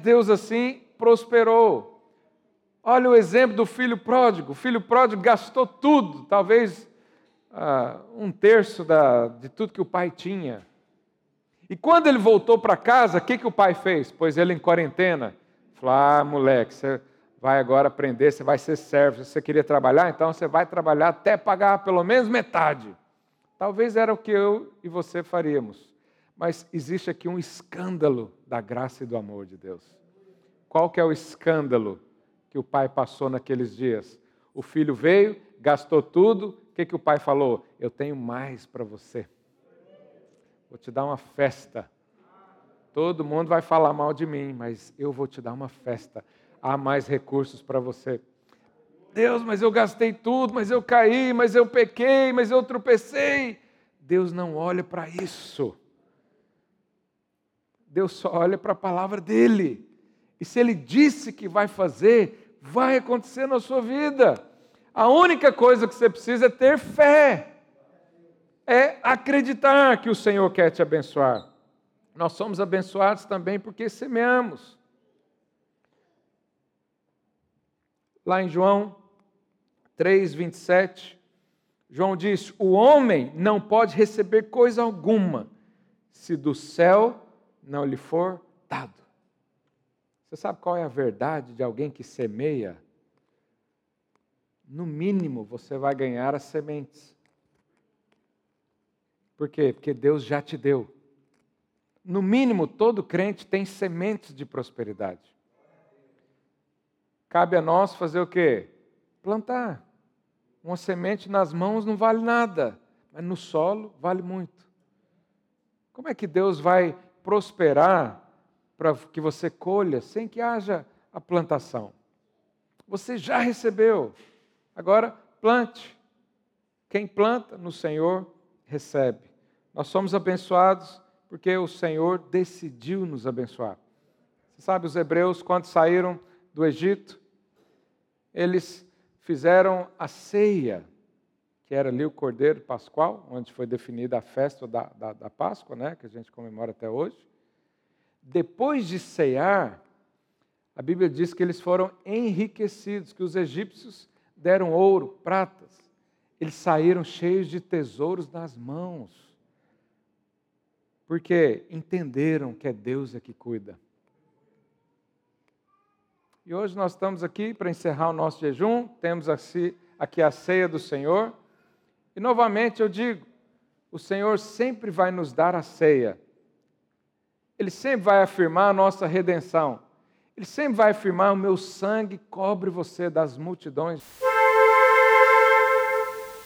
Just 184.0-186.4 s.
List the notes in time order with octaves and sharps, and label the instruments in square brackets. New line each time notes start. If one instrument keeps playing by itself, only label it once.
[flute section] A4 C5